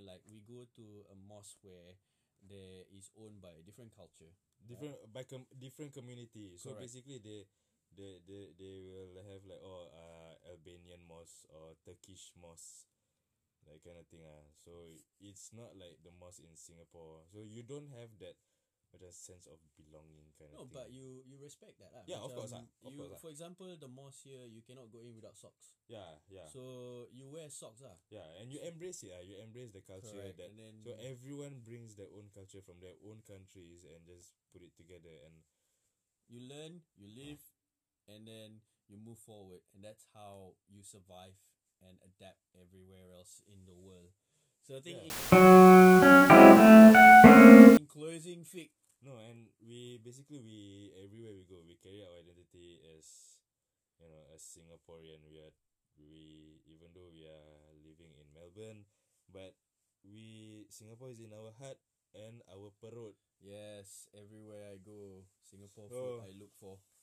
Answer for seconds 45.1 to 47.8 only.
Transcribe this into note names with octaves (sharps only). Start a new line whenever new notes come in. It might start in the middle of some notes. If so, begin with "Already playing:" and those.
F#3
C#4
F#3 G#3 C4 E4 G4
A3
F#5
A3 A#3 C4 C#4